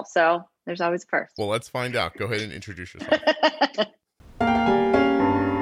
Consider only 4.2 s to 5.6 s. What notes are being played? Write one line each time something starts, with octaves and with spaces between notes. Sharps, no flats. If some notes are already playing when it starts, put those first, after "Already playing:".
A#3 F5
G5
F5
G3 G#5
C#4 F5
G2